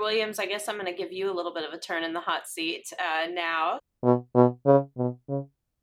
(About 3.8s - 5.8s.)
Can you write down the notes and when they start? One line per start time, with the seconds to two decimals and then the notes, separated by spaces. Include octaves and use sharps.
4.03 B2
4.35 B2
4.66 C#3
4.98 B2
5.29 C#3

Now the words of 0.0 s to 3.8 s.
Williams, I guess I'm going to give you a little bit of a turn in the hot seat uh, now.